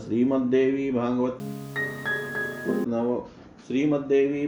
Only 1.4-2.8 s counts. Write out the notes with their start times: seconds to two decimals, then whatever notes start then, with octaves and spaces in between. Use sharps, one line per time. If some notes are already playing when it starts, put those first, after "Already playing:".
Already playing: C#3 G#3
1.76 A#6
2.06 G#6
2.35 G#6
2.65 F3 G#3 C4